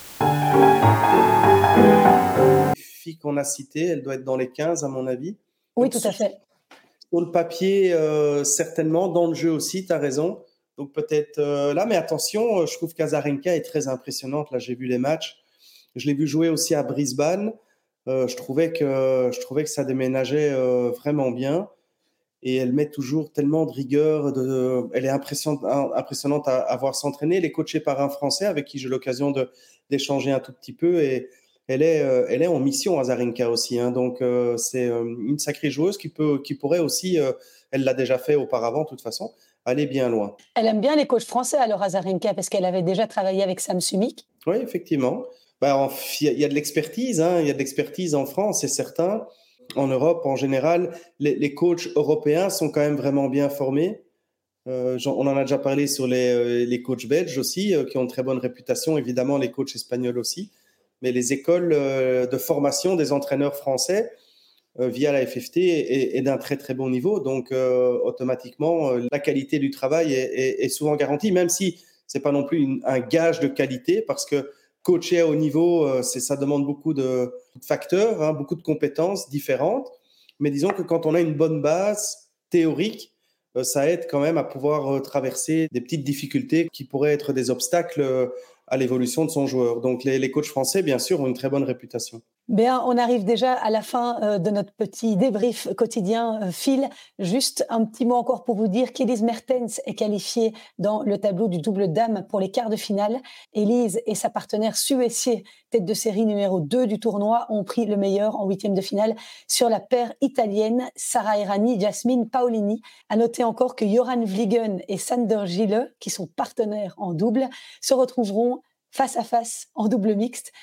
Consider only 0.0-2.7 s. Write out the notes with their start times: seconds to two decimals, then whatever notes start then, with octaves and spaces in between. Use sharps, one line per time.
0.20 D3 G#5
0.42 G5
0.51 G3 A#3 C#4
0.62 G#5
0.82 A2 A#5
1.04 G#5
1.12 F#3 A3 A5
1.43 G2 G#5
1.64 G#5
1.74 E3 G#3 B3
1.85 G5
2.05 F#2 F#5
2.35 D3 G3 C4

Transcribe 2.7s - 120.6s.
filles qu'on a citées. Elle doit être dans les 15, à mon avis. Oui, tout à fait. Sur le papier, euh, certainement. Dans le jeu aussi, tu as raison. Donc peut-être euh, là, mais attention, euh, je trouve qu'Azarenka est très impressionnante. Là, j'ai vu les matchs. Je l'ai vu jouer aussi à Brisbane. je, trouvais que, je trouvais que ça déménageait vraiment bien et elle met toujours tellement de rigueur. De, elle est impressionnante, impressionnante à, à voir s'entraîner. Elle est coachée par un Français avec qui j'ai l'occasion d'échanger un tout petit peu et elle est, euh, elle est en mission à Zarinka aussi. Hein, donc euh, c'est euh, une sacrée joueuse qui peut, qui pourrait aussi, elle l'a déjà fait auparavant de toute façon, aller bien loin. Elle aime bien les coachs français alors Azarenka parce qu'elle avait déjà travaillé avec Sam Sumik. Oui, effectivement. Bah, il y a de l'expertise, hein, il y a de l'expertise en France, c'est certain. En Europe, en général, les, coachs européens sont quand même vraiment bien formés. on en a déjà parlé sur les, les coachs belges aussi, qui ont une très bonne réputation, évidemment les coachs espagnols aussi. Mais les écoles de formation des entraîneurs français, euh, via la FFT est, d'un très très bon niveau. Donc euh, automatiquement, euh, la qualité du travail est, souvent garantie, même si c'est pas non plus un gage de qualité, parce que coacher à haut niveau, c'est ça demande beaucoup de, facteurs, hein, beaucoup de compétences différentes. Mais disons que quand on a une bonne base théorique, ça aide quand même à pouvoir traverser des petites difficultés qui pourraient être des obstacles à l'évolution de son joueur. Donc les, les coachs français, bien sûr, ont une très bonne réputation. Bien, on arrive déjà à la fin euh, de notre petit débrief quotidien. Euh, Phil, juste un petit mot encore pour vous dire qu'Elise Mertens est qualifiée dans le tableau du double dame pour les quarts de finale. Elise et sa partenaire Suessier, tête de série numéro 2 du tournoi, ont pris le meilleur en huitième de finale sur la paire italienne Sara Errani, Jasmine Paolini. À noter encore que Joran Vliegen et Sander Gille, qui sont partenaires en double, se retrouveront face à face en double mixte.